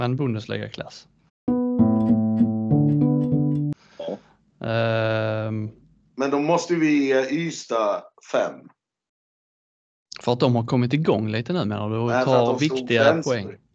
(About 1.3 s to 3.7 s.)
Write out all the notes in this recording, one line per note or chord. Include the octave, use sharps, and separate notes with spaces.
B3
A2
A2
A2
D3
B3
D3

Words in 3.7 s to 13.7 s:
Ja. Uh, men då måste vi ge Ystad 5. För att de har kommit igång lite nu menar du och Nej, tar viktiga poäng?